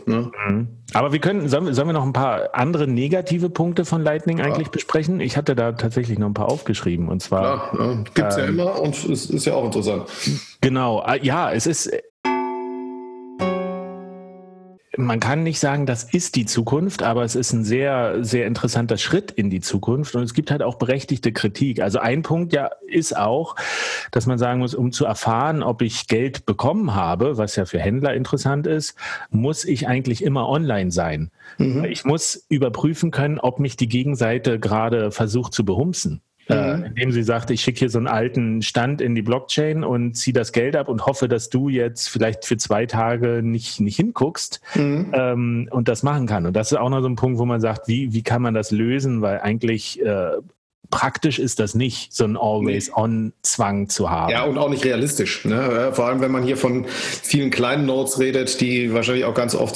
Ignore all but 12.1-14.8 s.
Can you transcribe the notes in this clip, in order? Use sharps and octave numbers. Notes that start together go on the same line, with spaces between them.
C4 F#4 A5
F#3 G4 C#5